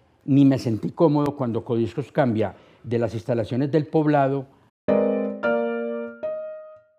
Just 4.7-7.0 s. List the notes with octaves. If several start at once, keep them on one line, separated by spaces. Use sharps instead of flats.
G#3 C4 A#4 B4 D5 D#5
A#3 D5 F6
D#5